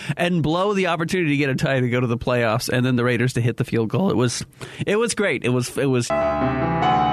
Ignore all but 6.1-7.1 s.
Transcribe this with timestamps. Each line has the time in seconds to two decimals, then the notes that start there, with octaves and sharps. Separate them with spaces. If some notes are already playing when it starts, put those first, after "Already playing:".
Already playing: D2 E5
6.21 D2
6.41 C3
6.61 E3
6.82 D2 F#5